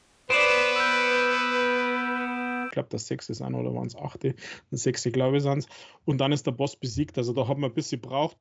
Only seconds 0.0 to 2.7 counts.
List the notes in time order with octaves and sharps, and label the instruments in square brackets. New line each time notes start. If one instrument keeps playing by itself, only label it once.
[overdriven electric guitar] B3 [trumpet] B4 [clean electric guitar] C5 D5 [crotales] D7 E7
[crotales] E6 G6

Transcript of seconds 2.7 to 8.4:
glaube, das sechs ist an oder waren es achte? Das sechste, glaube ich, sind. Und dann ist der Boss besiegt. Also da hat man ein bisschen braucht,